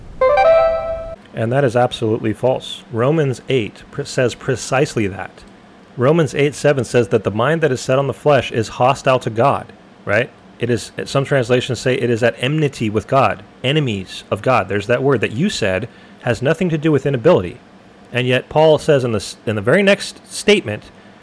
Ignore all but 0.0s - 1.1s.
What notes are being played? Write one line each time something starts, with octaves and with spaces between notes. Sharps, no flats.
C5
D5
G5
E5